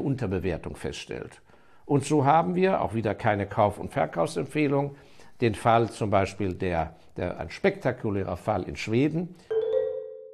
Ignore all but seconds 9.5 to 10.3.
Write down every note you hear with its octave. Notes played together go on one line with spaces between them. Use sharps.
A4
B4
C5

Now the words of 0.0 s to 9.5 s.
Unterbewertung feststellt. Und so haben wir auch wieder keine Kauf- und Verkaufsempfehlung. Den Fall zum Beispiel der, der ein spektakulärer Fall in Schweden,